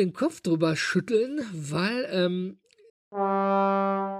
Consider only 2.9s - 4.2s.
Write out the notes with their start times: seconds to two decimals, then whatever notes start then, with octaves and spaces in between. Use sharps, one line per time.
3.15 G3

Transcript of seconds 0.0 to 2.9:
den Kopf drüber schütteln, weil ähm,